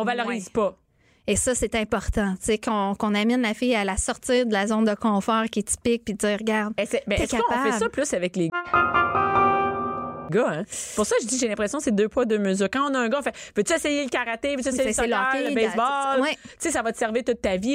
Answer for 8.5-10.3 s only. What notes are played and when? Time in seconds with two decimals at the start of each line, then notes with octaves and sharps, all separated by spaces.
8.53 F4
8.74 F4 D#6
8.94 F4 D6
9.15 G4 D#6
9.35 D6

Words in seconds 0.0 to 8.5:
On valorise moins. pas. Et ça, c'est important. Tu sais, qu'on amène la fille à la sortir de la zone de confort qui est typique, puis de dire, regarde, Eh, ben, Est-ce qu'on fait ça plus avec les